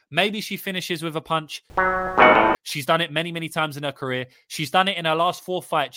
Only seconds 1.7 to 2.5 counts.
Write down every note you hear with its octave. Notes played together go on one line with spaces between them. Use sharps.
F#3
G#2 B2 D#3 F3 C4 F#5
A2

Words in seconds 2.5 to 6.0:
She's done it many, many times in her career. She's done it in her last four fights.